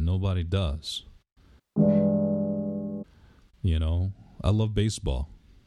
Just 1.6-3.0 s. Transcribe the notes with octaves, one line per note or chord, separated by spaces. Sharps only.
G2 E3 G#3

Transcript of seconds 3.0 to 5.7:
You know, I love baseball.